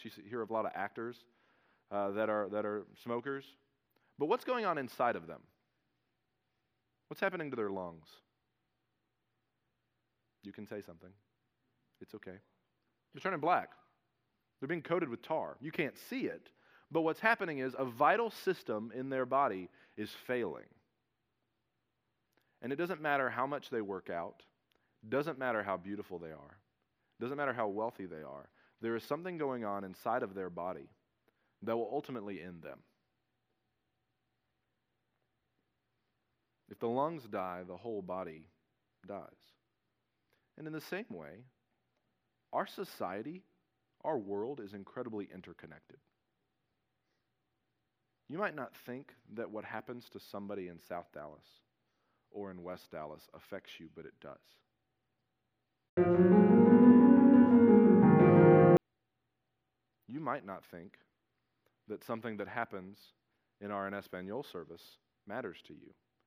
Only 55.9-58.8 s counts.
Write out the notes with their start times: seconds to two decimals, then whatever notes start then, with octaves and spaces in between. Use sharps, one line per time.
55.97 F3
56.14 F#3
56.31 G#3
56.49 A#3
56.66 B3
56.83 B3
57.00 C#4
57.17 C#4
57.33 B3
57.51 A#3
57.68 G#3
57.85 F#3
58.02 D#3
58.19 F3
58.36 D#3
58.54 F3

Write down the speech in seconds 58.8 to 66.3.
You might not think that something that happens in our en Espanol service matters to you